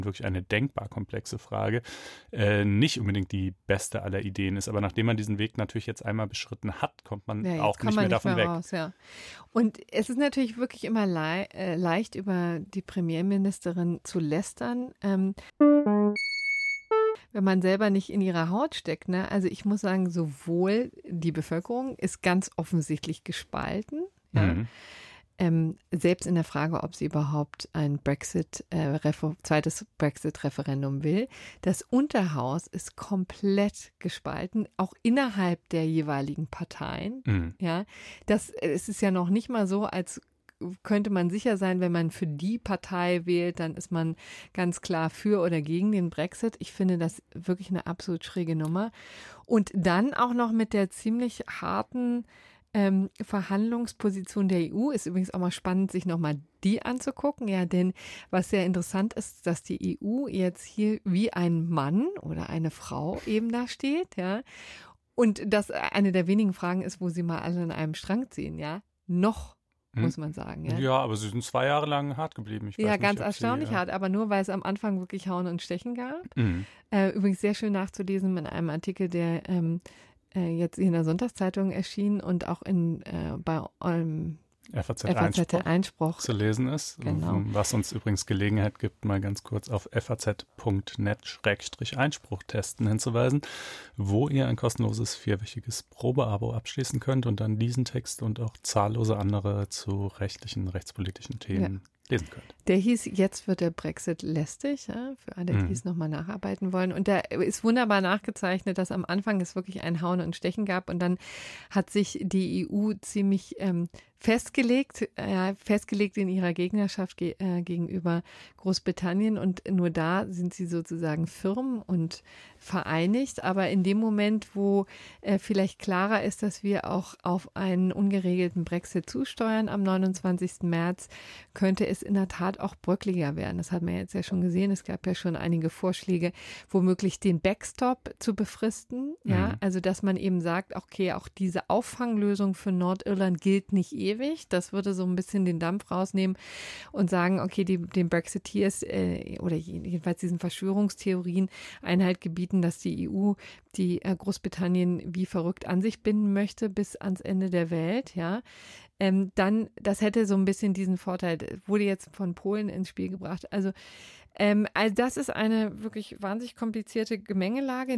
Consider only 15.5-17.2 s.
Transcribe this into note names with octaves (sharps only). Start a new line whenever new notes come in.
D4
G#3
C#7
A4